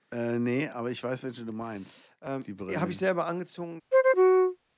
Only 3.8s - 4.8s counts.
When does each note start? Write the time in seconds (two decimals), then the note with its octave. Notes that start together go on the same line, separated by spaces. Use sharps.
3.92 C5
4.04 C5
4.15 F#4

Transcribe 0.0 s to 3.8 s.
Äh, nee, aber ich weiß, welche du meinst. Ähm, die die Brillen. habe ich selber angezogen.